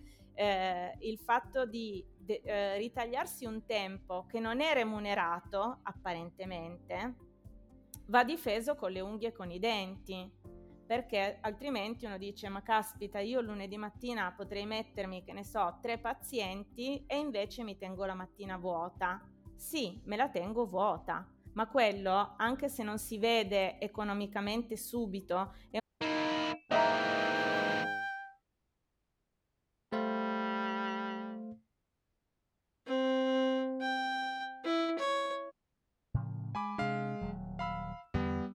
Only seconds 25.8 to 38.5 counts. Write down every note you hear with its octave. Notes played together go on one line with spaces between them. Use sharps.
A#3 D#4 E4
G#2 E3 A#3 D#5 E5 G5 A#5
G3 A3 C5 F5
C4
G5
E4
C#5
A2 C#3 F3
G#3 G#5 B5 D6
C3 G#3 D4 F5
D#1 F#3
F5 B5 E6
E2 D3 G3 B3